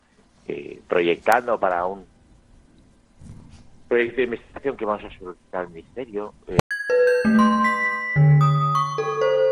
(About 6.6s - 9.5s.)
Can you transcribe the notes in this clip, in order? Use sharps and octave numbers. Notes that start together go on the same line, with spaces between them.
G#6
B4
G6
A3
C6
B6
D3
D#6
C#6
A4
C5